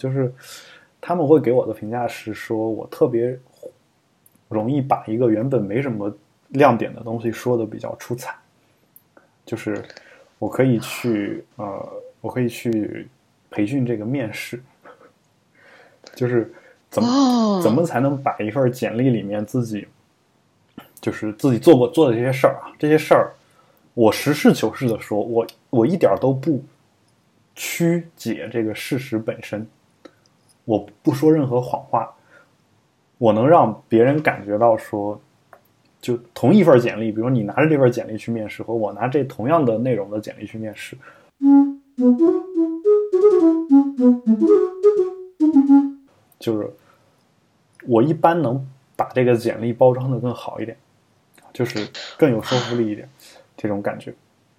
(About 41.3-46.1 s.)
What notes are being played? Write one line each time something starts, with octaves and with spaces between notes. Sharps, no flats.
C#4
B3
E4
F#4
E4
G#4
F#4
G#4
F#4
E4
C#4
B3
A3
E4
G#4
F#4
G#4
F#4
D#4
C#4
C#4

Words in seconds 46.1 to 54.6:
就是我一般能把这个简历包装的更好一点，就是更有说服力一点，这种感觉，